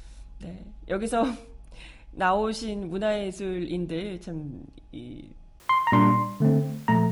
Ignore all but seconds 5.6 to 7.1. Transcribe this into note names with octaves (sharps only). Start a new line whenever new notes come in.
C6
A#5
A#2 G3 A#3 D4 C6
D3 A3 C4
A#2 F3 A3 A#5